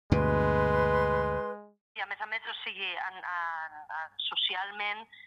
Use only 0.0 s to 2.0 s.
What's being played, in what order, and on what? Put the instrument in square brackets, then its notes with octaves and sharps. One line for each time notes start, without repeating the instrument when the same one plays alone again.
[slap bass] D2 G2 B2 [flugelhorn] G#3 [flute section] B4 C6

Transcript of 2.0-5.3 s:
i a més a més, o sigui, en, en, en, socialment